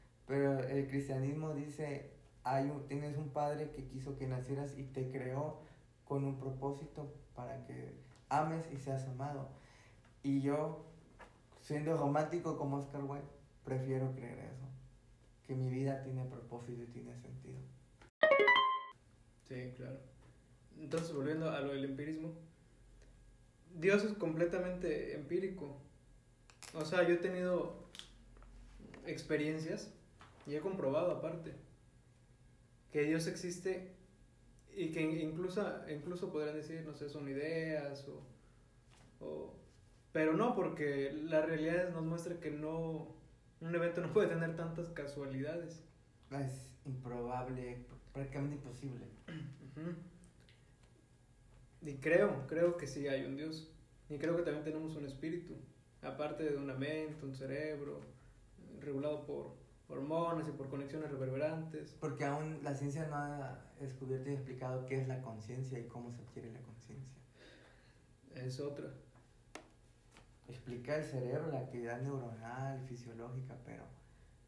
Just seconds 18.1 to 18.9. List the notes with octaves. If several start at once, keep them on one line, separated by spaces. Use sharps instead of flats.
D#5
C#5
G#4
B5
C6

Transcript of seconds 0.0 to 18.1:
Pero el cristianismo dice, hay un, tienes un padre que quiso que nacieras y te creó con un propósito para que ames y seas amado. Y yo, siendo romántico como Oscar Wilde, prefiero creer eso. Que mi vida tiene propósito y tiene sentido.